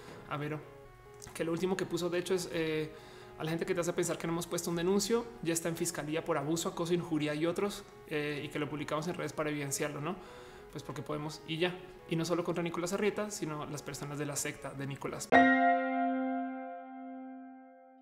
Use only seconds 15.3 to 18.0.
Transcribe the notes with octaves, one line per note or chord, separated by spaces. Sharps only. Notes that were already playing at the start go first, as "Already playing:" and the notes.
C4 F5 A#6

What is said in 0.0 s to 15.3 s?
a Vero, que lo último que puso, de hecho, es eh, a la gente que te hace pensar que no hemos puesto un denuncio, ya está en fiscalía por abuso, acoso, injuria y otros, eh, y que lo publicamos en redes para evidenciarlo, ¿no? Pues porque podemos y ya. Y no solo contra Nicolás Arrieta, sino las personas de la secta de Nicolás.